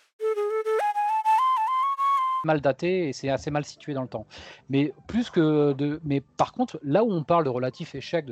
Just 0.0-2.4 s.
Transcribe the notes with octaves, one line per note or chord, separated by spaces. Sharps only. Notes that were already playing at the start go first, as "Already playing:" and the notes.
A4
G#4
A4
A4
G#5
G#5
A5
A5
C6
A5
C6
C#6
C#6
C6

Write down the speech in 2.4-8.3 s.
mal daté et c'est assez mal situé dans le temps. Mais plus que de, mais par contre, là où on parle de relatif échec de